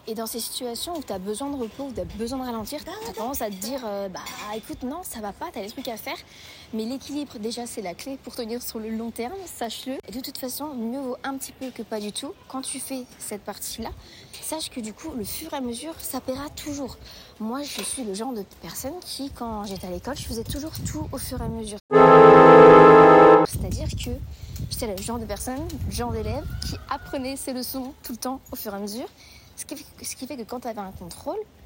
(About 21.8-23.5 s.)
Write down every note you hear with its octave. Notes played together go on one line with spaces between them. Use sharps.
D#3 E3 C4 G#4 A4